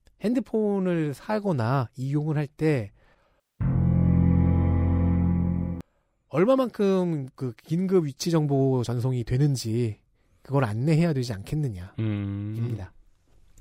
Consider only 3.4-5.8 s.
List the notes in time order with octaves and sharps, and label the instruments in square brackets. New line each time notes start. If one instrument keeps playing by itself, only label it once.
[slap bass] F1 [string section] F2 C3 E3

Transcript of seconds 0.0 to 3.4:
핸드폰을 사거나 이용을 할 때